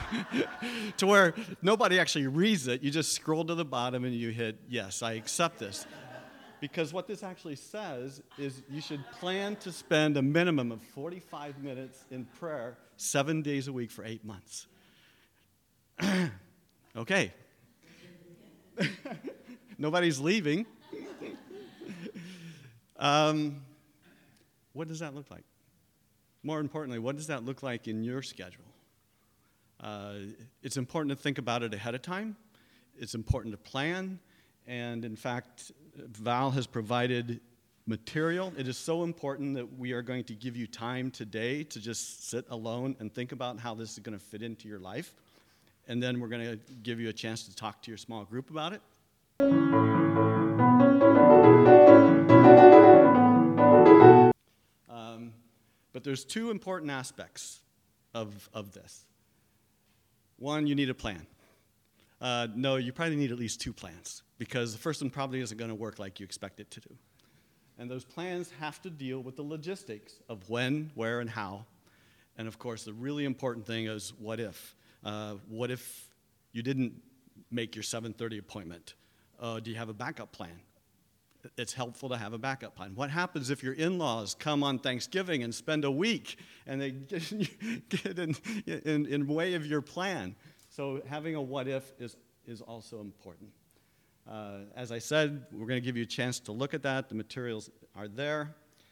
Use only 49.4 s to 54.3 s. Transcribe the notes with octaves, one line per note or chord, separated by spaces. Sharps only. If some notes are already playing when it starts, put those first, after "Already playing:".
Already playing: C#4
E3
A2
E3
A2
E3
B2 B3
C#4
A2 C#4 E4
B3 D4
E3
F#4 A4
B2 E4 G#4
D4 F#4
A2 C#4 E4
E3
B2 C#4 E4
D4 F#4
D4 F#4
A2 E4 G#4
D4 F#4
E3 C#4
B3
A2 B3
E3
A2 B3 D4
F#4 A4
E3
E4 G#4
B2 F#4 A4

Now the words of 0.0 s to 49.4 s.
to where nobody actually reads it. You just scroll to the bottom and you hit, yes, I accept this. Because what this actually says is you should plan to spend a minimum of 45 minutes in prayer seven days a week for eight months. okay. Nobody's leaving. Um, what does that look like? More importantly, what does that look like in your schedule? Uh, it's important to think about it ahead of time. It's important to plan. And in fact, Val has provided material. It is so important that we are going to give you time today to just sit alone and think about how this is going to fit into your life. And then we're going to give you a chance to talk to your small group about it.